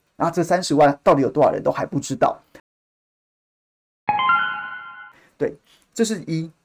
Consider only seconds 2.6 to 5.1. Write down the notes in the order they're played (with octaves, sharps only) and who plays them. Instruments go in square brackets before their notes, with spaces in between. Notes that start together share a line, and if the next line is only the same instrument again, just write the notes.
[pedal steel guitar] G#5
C6
F6
F#6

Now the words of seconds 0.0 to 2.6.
然后这三十万到底有多少人都还不知道。